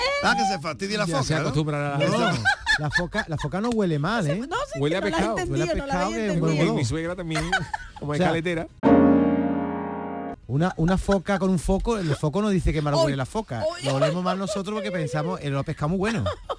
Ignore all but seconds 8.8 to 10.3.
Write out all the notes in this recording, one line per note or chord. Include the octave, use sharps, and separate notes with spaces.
F2 C#3 G#3 A#3 C#4 D4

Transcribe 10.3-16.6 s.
Una, una foca con un foco, el foco no dice que mal huele la foca. oy, Lo olemos mal nosotros porque pensamos, el lo pescamos bueno.